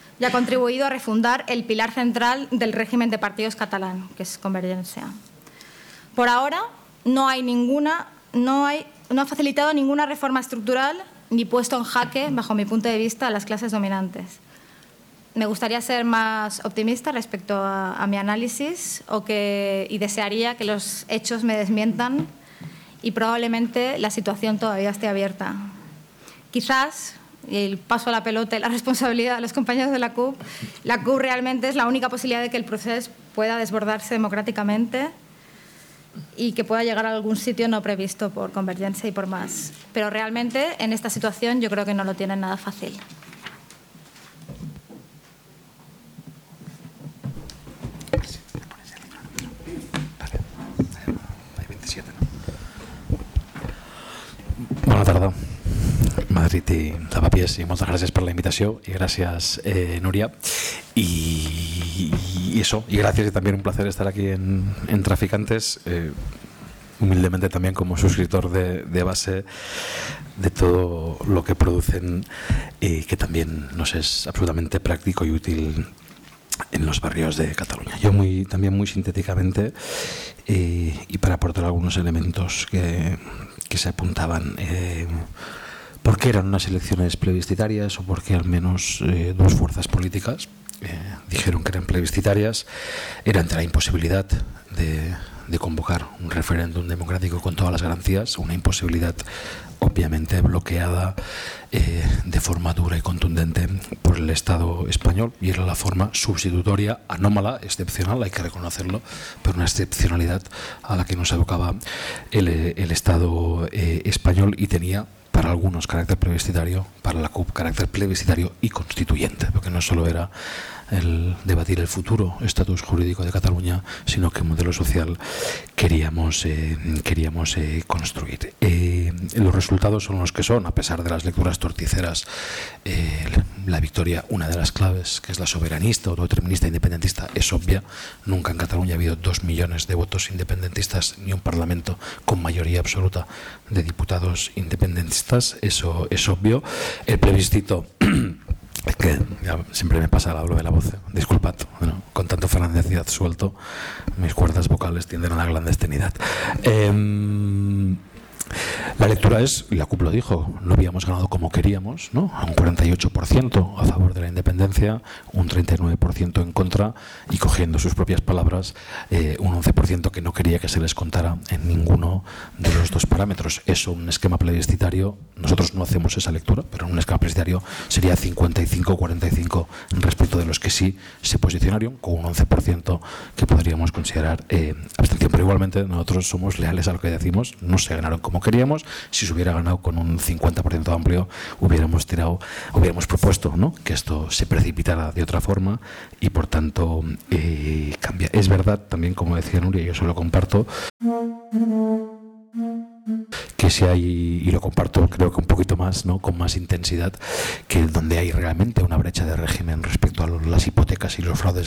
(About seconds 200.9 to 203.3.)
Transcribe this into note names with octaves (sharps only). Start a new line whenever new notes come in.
A#3
A3
A#3
A3
A#3
A3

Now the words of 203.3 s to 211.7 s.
que si hay, y lo comparto creo que un poquito más, ¿no? con más intensidad, que donde hay realmente una brecha de régimen respecto a las hipotecas y los fraudes